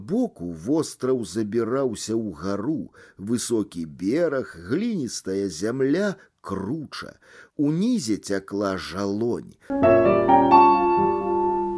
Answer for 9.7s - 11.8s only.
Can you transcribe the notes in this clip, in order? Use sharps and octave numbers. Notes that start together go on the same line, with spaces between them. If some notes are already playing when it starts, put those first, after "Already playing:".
Already playing: C#4
A#2 C#5 E5
G3 D5
C#4 G5 A#5
F4 A5 C#6
F4
G3
F4
F4